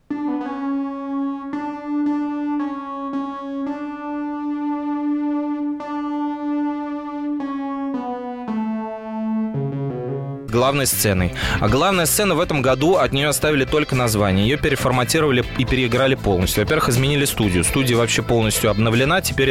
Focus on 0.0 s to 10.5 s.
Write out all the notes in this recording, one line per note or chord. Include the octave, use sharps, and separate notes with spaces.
D4
B3
B3
C#4
D4
D4
C#4
C#4
D4
D4
C#4
B3
A3
C#3
C#3
B2
C#3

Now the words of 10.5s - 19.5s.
главной сценой. А главная сцена в этом году от нее оставили только название. Ее переформатировали и переиграли полностью. Во-первых, изменили студию. Студия вообще полностью обновлена. Теперь